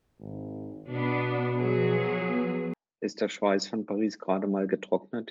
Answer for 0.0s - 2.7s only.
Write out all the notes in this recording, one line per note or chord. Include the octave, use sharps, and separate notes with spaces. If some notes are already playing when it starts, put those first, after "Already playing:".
G#1
B2 B3 D4
F3 F#3 G#4
B3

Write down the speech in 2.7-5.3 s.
ist der Schweiß von Paris gerade mal getrocknet.